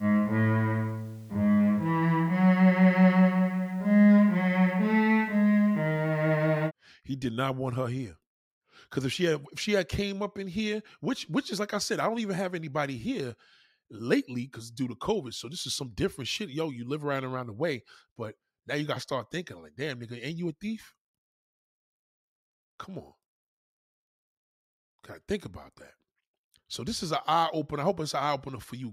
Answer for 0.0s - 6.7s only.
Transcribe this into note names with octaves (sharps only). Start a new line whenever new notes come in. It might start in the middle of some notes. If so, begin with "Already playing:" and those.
Already playing: G#2
A2
G#2
E3
F#3
G#3
F#3
A3
G#3
D#3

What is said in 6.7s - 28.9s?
He did not want her here. Because if she had if she had came up in here, which which is like I said, I don't even have anybody here lately because due to COVID. So this is some different shit. Yo, you live around around the way, but now you gotta start thinking like, damn nigga, ain't you a thief? Come on. Gotta think about that. So this is an eye opener. I hope it's an eye opener for you.